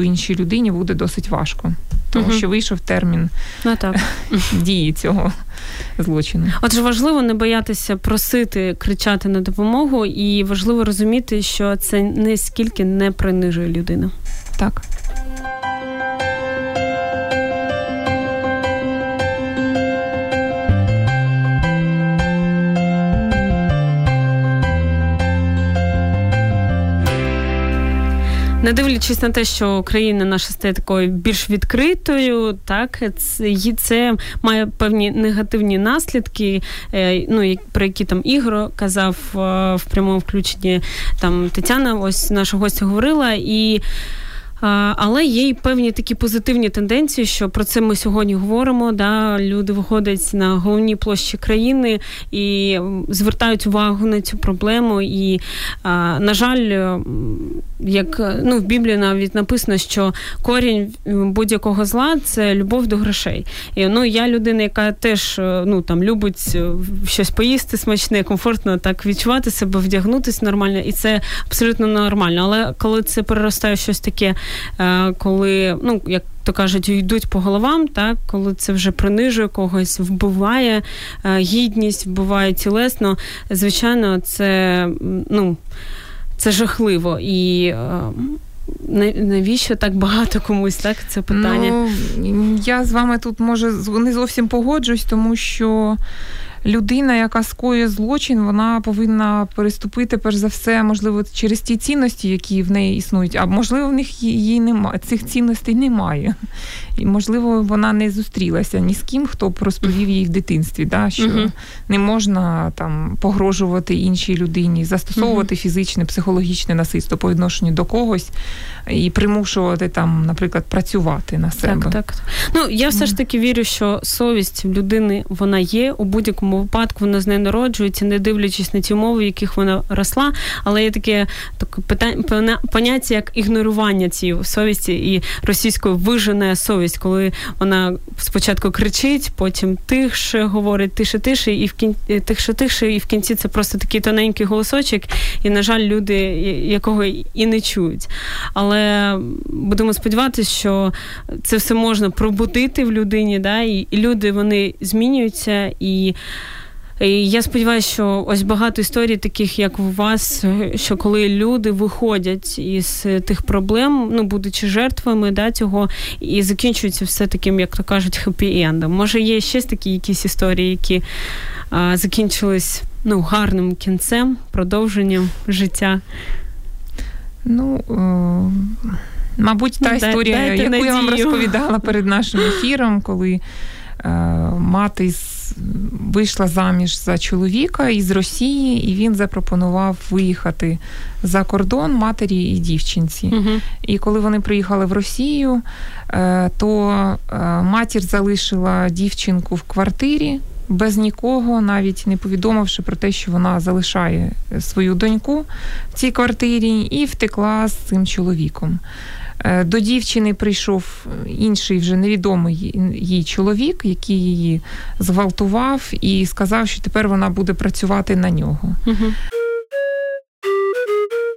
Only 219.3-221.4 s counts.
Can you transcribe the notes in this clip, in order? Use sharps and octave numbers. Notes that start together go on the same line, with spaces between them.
A#4
C#5
G4
B4
G#4
A#4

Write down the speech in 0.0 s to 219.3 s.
іншій людині, буде досить важко, тому угу. що вийшов термін ну, так. дії цього злочину. Отже, важливо не боятися просити, кричати на допомогу, і важливо розуміти, що це не скільки не принижує людину. Так. Не дивлячись на те, що Україна наша стає такою більш відкритою, так це, це має певні негативні наслідки. Е, ну про які там ігро казав е, в прямому включенні там Тетяна, ось наша гостя говорила і. Але є й певні такі позитивні тенденції, що про це ми сьогодні говоримо. Да? Люди виходять на головні площі країни і звертають увагу на цю проблему. І, на жаль, як ну, в Біблії навіть написано, що корінь будь-якого зла це любов до грошей. І ну, я людина, яка теж ну, там, любить е, щось поїсти смачне, комфортно так відчувати себе, вдягнутися нормально, і це абсолютно нормально. Але коли це переростає в щось таке. Е, коли, ну, як то кажуть, йдуть по головам, так, коли це вже принижує когось, вбиває е, гідність, вбиває тілесно, звичайно, це ну, це жахливо. І е, навіщо так багато комусь, так? Це питання? Ну, Я з вами тут може не зовсім погоджусь, тому що людина, яка скоює злочин, вона повинна переступити перш за все, можливо, через ті цінності, які в неї існують. А можливо, в них її немає цих цінностей немає. І можливо, вона не зустрілася ні з ким, хто б розповів їй в дитинстві, да, що uh не можна там погрожувати іншій людині, застосовувати uh фізичне, психологічне насильство по відношенню до когось і примушувати там, наприклад, працювати на себе. Так, так. Ну я все ж таки вірю, що совість в людини вона є у будь-якому випадку вона з нею народжується, не дивлячись на ті умови, в яких вона росла. Але є таке таке питання, поняття, як ігнорування цієї совісті і російською вижене совість, коли вона спочатку кричить, потім тихше говорить, тише, тише, і в кінці тихше, тихше, і в кінці це просто такий тоненький голосочок, і, на жаль, люди якого і не чують. Але будемо сподіватися, що це все можна пробудити в людині, да, і люди вони змінюються і. І Я сподіваюся, що ось багато історій, таких як у вас, що коли люди виходять із тих проблем, ну будучи жертвами да, цього, і закінчується все таким, як то кажуть, хеппі-ендом. Може, є ще такі якісь історії, які а, закінчились ну, гарним кінцем, продовженням життя. Ну, о, мабуть, та історія, Дайте яку надію. я вам розповідала перед нашим ефіром, коли е, мати з вийшла заміж за чоловіка із Росії, і він запропонував виїхати за кордон матері і дівчинці. Угу. І коли вони приїхали в Росію, е, то е, матір залишила дівчинку в квартирі. Без нікого, навіть не повідомивши про те, що вона залишає свою доньку в цій квартирі, і втекла з цим чоловіком. Е, до дівчини прийшов інший вже невідомий їй чоловік, який її зґвалтував, і сказав, що тепер вона буде працювати на нього. Угу.